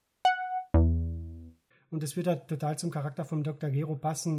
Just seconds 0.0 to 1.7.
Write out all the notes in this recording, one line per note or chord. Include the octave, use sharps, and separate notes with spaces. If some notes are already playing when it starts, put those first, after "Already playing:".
F#5
E2